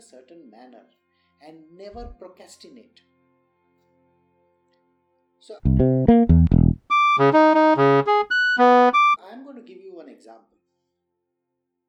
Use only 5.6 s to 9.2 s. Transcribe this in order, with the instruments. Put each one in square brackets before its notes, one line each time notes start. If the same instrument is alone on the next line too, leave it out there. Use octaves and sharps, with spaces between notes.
[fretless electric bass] C2
C3
A#3
E2
E1
[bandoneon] D6
C#3
D#4
D#4
C#3
G#4
F#6
B3
D6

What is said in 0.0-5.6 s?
certain manner and never procrastinate. So,